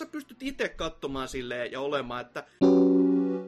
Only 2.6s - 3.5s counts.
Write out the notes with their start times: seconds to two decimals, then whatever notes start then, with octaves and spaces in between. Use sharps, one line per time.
2.61 F#3 C#4 F#4 G4 B4